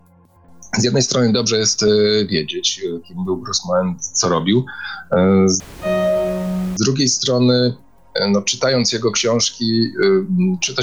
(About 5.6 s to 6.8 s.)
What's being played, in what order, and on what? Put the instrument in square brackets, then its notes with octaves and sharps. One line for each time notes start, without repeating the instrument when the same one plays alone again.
[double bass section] F#3 [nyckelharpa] D#5